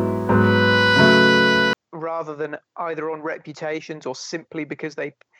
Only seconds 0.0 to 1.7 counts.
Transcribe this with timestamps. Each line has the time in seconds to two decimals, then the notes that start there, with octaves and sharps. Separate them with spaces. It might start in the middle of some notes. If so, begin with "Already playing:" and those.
Already playing: G#2 F#3 B3 E4
0.28 G#2 F#3 B3 B4
0.96 C#3 F#3 A3